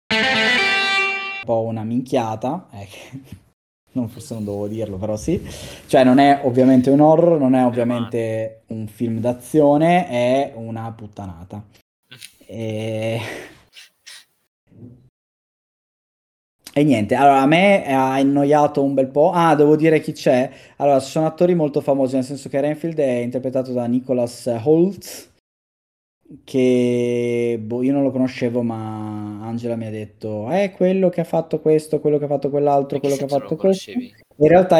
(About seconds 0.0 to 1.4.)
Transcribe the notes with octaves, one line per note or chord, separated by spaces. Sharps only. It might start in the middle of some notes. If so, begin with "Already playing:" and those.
A3
C4
A3
B3
G4